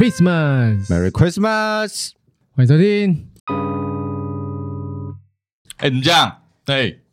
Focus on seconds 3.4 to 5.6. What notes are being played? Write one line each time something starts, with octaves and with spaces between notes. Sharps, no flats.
G2 C#3 B5 D#6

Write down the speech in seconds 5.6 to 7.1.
哎，怎么讲？哎，